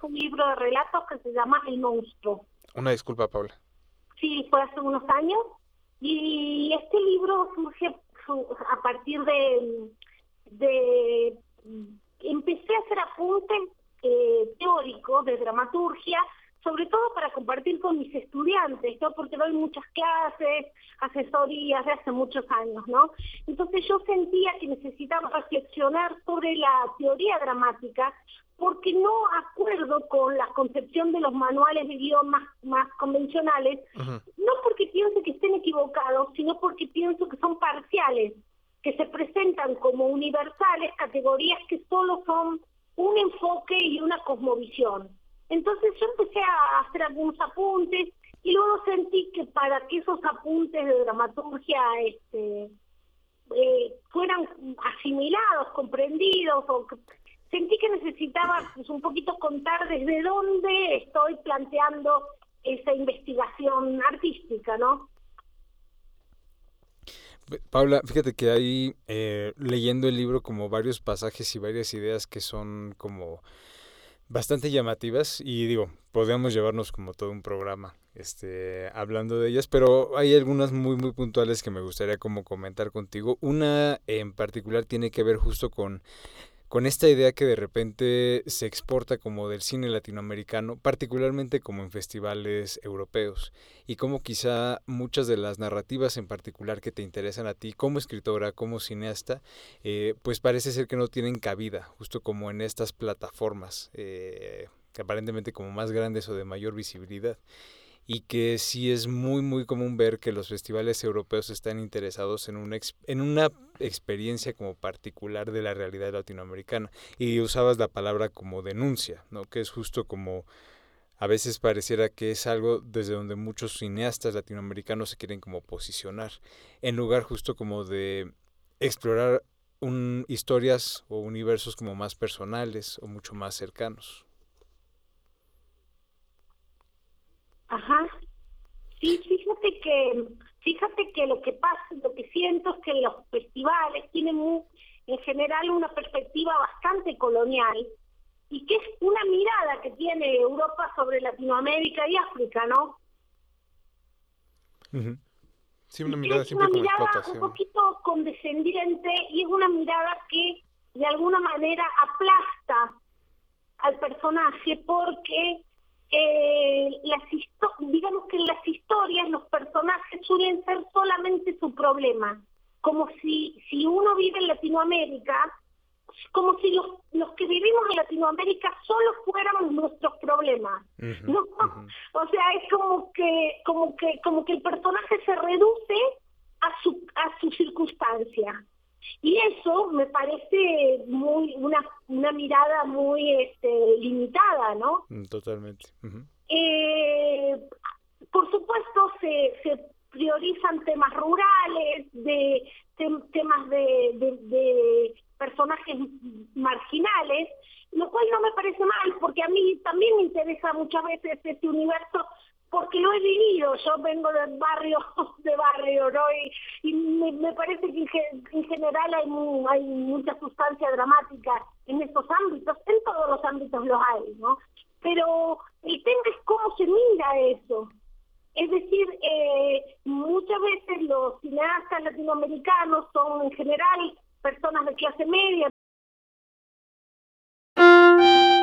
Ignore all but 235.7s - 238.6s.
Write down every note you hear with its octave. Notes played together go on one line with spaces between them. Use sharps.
F4
G5